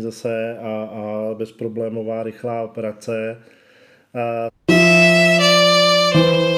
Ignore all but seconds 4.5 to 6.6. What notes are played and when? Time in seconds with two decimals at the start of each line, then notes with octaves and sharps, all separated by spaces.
4.69 F3 E5
5.41 D5
6.14 E3 C5